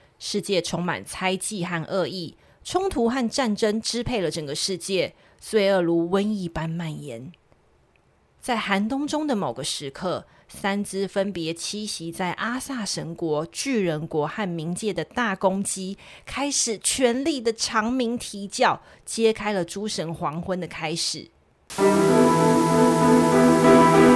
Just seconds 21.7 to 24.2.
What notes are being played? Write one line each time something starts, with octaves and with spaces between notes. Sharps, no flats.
G3 D#4 G4
E3
B3 E4 A4
E3
B3 E4 A4
E3
B3 E4 A4
E3
B3 E4 A4
E3
B3 E4 G4
E3
B3 E4 G4
E3
B3 E4 G4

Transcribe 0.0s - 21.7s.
世界充满猜忌和恶意。冲突和战争支配了整个世界，罪恶如瘟疫般蔓延。在寒冬中的某个时刻，三只分别栖息在阿萨神国、巨人国和冥界的大公鸡开始全力的长鸣啼叫，揭开了诸神黄昏的开始。